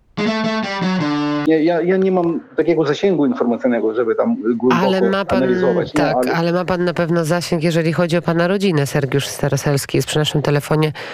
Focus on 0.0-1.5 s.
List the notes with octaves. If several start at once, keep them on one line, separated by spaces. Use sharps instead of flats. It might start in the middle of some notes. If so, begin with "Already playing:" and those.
G#3
A3
A3
G3
F#3
D3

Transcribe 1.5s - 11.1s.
Nie? Ja, ja nie mam takiego zasięgu informacyjnego, żeby tam głęboko ale ma pan, analizować. Tak, ale... ale... ma pan na pewno zasięg, jeżeli chodzi o pana rodzinę. Sergiusz Staroselski jest przy naszym telefonie.